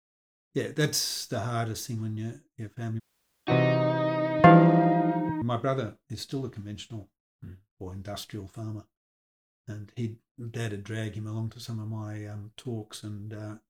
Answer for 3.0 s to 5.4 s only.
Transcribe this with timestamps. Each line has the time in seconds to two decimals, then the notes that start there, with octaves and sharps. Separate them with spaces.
3.48 C3 E3 D#4 F#4
4.44 E3 F3 G3 D4 E4 F5